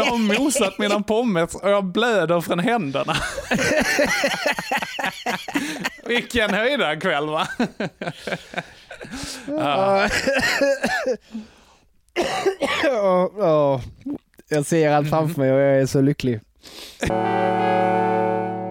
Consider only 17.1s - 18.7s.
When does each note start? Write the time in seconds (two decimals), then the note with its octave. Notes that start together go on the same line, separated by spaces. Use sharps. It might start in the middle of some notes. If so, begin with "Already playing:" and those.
Already playing: A2 F#3
17.24 G4
17.58 G#4
17.94 A4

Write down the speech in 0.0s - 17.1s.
jag har mosat mina pommes och jag blöder från händerna. Vilken höjdarkväll va? Ja. Ja, ja. Jag ser allt framför mig och jag är så lycklig.